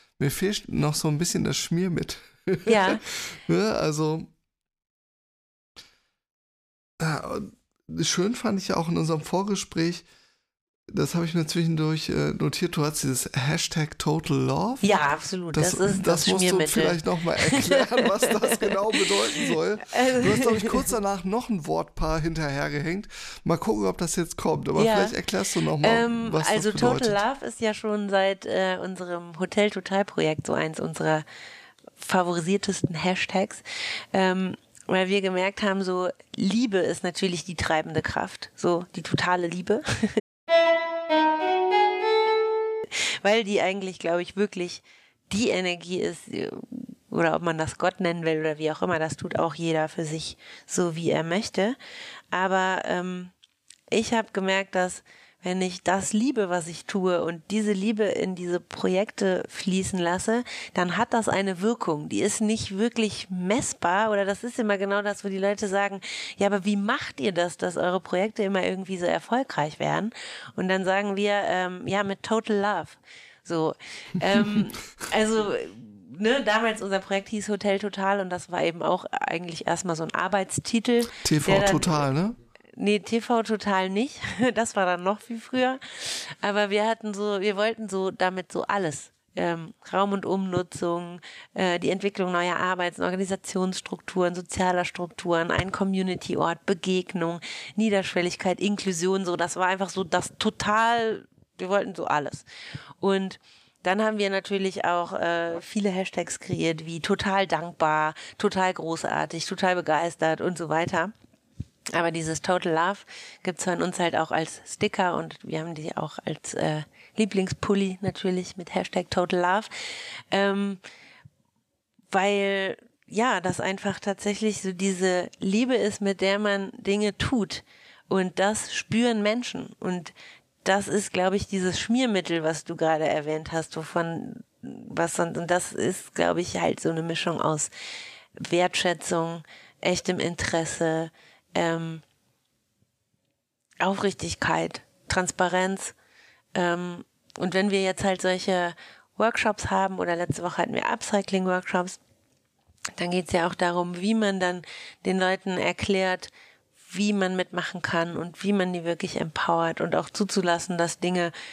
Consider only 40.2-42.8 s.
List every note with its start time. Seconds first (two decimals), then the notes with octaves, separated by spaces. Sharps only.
40.49 E4
41.10 D#4
41.40 F#4
41.71 G#4
42.02 A4